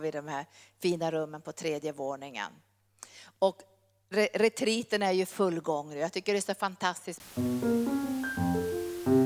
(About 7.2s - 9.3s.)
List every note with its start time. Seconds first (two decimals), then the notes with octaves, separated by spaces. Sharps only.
7.37 B2
7.62 A#3
7.86 C#4
8.03 C4
8.24 G6
8.37 F2
8.54 A4
8.72 F4
9.06 C3